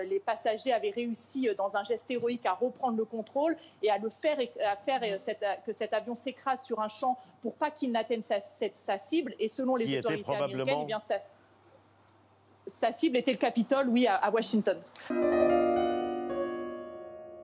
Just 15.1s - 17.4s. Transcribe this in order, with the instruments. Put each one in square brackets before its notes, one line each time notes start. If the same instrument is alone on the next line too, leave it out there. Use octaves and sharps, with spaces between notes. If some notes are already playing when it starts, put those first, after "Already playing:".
Already playing: [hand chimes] B3 D4 F4 [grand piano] D#5
[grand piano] D5
D#5
D5
F5
F#5
C#5